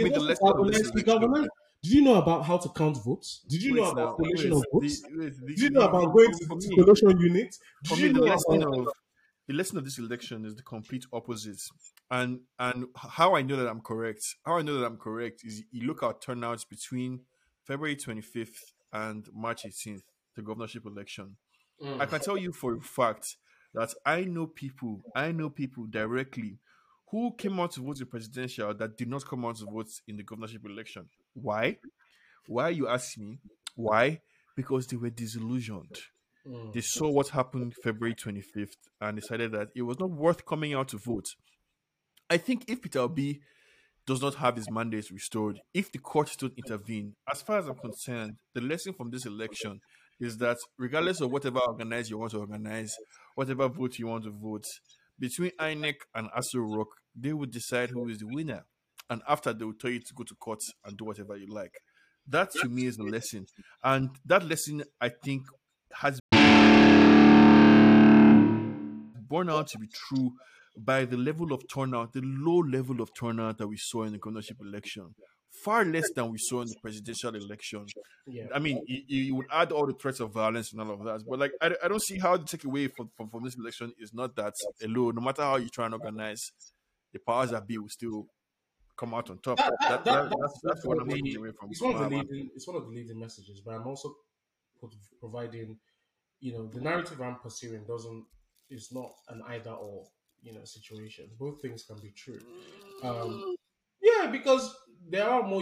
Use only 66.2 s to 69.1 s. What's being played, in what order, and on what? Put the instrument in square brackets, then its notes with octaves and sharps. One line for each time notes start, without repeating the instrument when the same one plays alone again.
[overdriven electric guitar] A2 D3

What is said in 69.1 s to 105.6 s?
borne out to be true by the level of turnout, the low level of turnout that we saw in the governorship election. Far less than we saw in the presidential election. Yeah. I mean, you, you would add all the threats of violence and all of that, but like, I, I don't see how the takeaway from, from, from this election is not that hello, no matter how you try and organize, the powers that be will still come out on top. That- That, that- that, that- that's, that's what I'm taking away from. it's one of the leading it's one of the leading messages but i'm also providing you know the narrative i'm pursuing doesn't is not an either or you know situation both things can be true um yeah because there are more